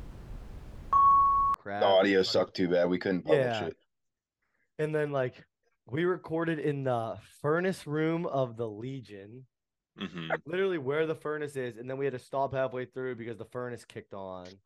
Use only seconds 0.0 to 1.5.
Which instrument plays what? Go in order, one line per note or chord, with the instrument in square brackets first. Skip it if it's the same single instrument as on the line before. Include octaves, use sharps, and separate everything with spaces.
[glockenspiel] C#6